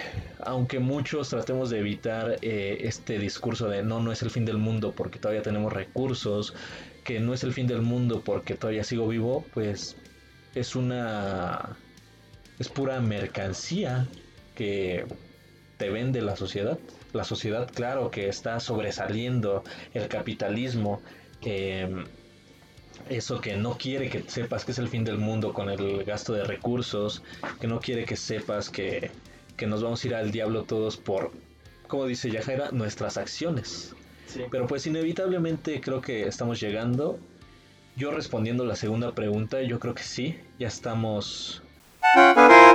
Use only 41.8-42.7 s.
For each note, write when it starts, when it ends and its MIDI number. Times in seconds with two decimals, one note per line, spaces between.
42.03 42.14 78
42.03 42.14 81
42.16 42.31 61
42.16 42.31 65
42.16 42.31 78
42.16 42.31 79
42.36 42.46 59
42.36 42.46 62
42.36 42.46 69
42.36 42.46 71
42.36 42.46 77
42.36 42.46 80
42.49 42.71 64
42.49 42.71 65
42.49 42.71 70
42.49 42.71 72
42.49 42.71 80
42.49 42.71 84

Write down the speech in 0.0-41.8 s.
aunque muchos tratemos de evitar eh, este discurso de no, no es el fin del mundo porque todavía tenemos recursos, que no es el fin del mundo porque todavía sigo vivo, pues es una... es pura mercancía que te vende la sociedad. La sociedad, claro, que está sobresaliendo el capitalismo. eh, eso que no quiere que sepas que es el fin del mundo con el gasto de recursos, que no quiere que sepas que, que nos vamos a ir al diablo todos por, como dice Yajaira, nuestras acciones. Sí. Pero pues inevitablemente creo que estamos llegando. Yo respondiendo la segunda pregunta, yo creo que sí, ya estamos